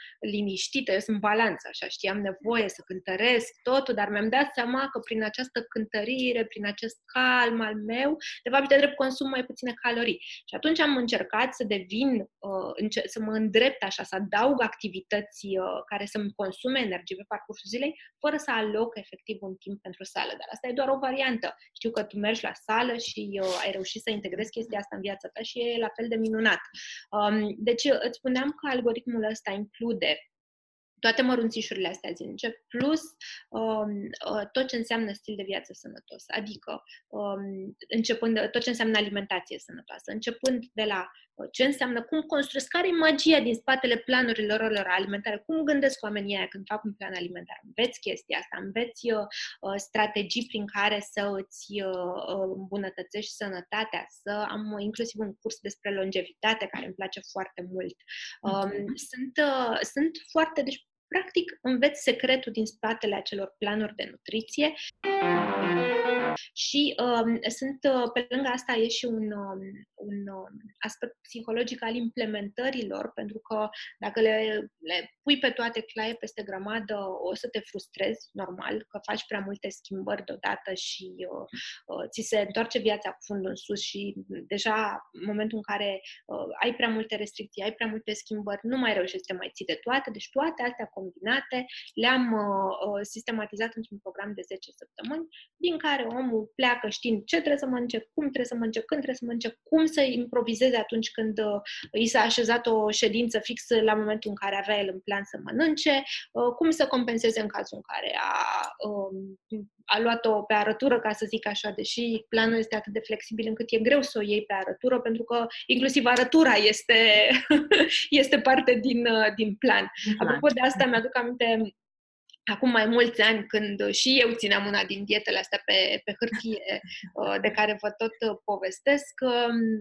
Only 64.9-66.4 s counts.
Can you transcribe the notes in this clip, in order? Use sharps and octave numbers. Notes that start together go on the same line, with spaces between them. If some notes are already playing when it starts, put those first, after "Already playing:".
G4
F3
G#2
G2
F3
B3
A#4
B3
D#2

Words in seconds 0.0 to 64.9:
liniștită, eu sunt balanță, așa, știi, am nevoie să cântăresc totul, dar mi-am dat seama că prin această cântărire, prin acest calm al meu, de fapt, de drept consum mai puține calorii. Și atunci am încercat să devin, uh, să mă îndrept așa, să adaug activități activități uh, care să-mi consume energie pe parcursul zilei, fără să aloc efectiv un timp pentru sală. Dar asta e doar o variantă. Știu că tu mergi la sală și uh, ai reușit să integrezi chestia asta în viața ta și e la fel de minunat. Um, deci îți spuneam că algoritmul ăsta include toate mărunțișurile astea zilnice, plus um, uh, tot ce înseamnă stil de viață sănătos, adică um, începând de, tot ce înseamnă alimentație sănătoasă, începând de la uh, ce înseamnă, cum construiesc, care e magia din spatele planurilor lor alimentare, cum gândesc oamenii aia când fac un plan alimentar, înveți chestia asta, înveți uh, uh strategii prin care să îți uh, uh, îmbunătățești sănătatea, să am inclusiv un curs despre longevitate care îmi place foarte mult. Um, sunt, uh, sunt foarte, deci practic înveți secretul din spatele acelor planuri de nutriție